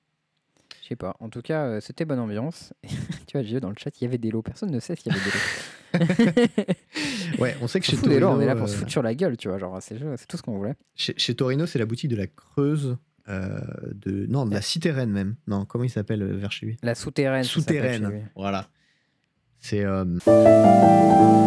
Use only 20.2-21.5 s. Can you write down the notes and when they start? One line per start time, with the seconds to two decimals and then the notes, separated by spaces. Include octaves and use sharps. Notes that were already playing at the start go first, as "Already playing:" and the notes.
20.26 A2 D5
20.46 A2 E5
20.64 G3 F5
20.82 E3 G5
21.01 A2
21.10 G5
21.19 A2